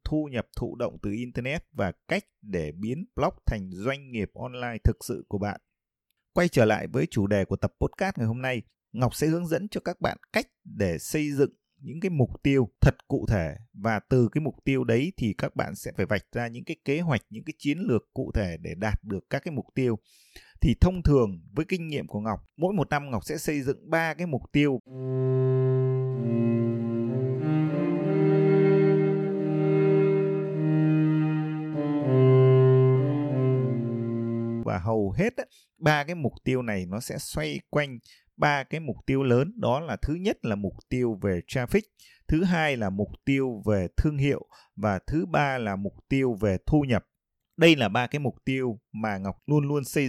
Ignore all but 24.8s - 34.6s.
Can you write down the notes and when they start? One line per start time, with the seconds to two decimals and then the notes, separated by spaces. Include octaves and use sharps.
24.91 C3
26.15 A#2
26.77 A#2
27.09 C3
27.39 D#3
27.70 D3 F3
28.01 D#3 G3
29.26 D#3 G3
30.50 D#3
31.74 D3
32.05 C3
32.99 D3
33.29 C3
33.60 A#2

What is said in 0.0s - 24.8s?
thu nhập thụ động từ internet và cách để biến blog thành doanh nghiệp online thực sự của bạn. Quay trở lại với chủ đề của tập podcast ngày hôm nay, Ngọc sẽ hướng dẫn cho các bạn cách để xây dựng những cái mục tiêu thật cụ thể và từ cái mục tiêu đấy thì các bạn sẽ phải vạch ra những cái kế hoạch, những cái chiến lược cụ thể để đạt được các cái mục tiêu. Thì thông thường với kinh nghiệm của Ngọc, mỗi một năm Ngọc sẽ xây dựng ba cái mục tiêu